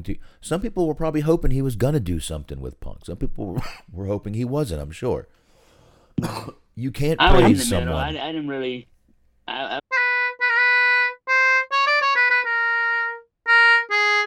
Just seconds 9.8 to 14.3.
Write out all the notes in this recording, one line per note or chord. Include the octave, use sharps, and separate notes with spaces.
C5
B4
B4
A#4
B4
C5
C#5
D5
C#5
B4
B4
A#4
A#4
G#4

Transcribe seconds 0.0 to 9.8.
to. Some people were probably hoping he was going to do something with Punk. Some people were, were hoping he wasn't. I'm sure. you can't I was in praise the middle. I, someone. I didn't really. I, I